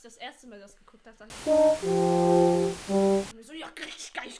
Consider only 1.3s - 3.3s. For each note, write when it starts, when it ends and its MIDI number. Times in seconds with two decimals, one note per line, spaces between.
1.47 1.70 62
1.47 1.70 63
1.84 2.69 53
1.84 2.69 67
2.89 3.17 55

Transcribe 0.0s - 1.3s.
ich das erste Mal das geguckt habe, dachte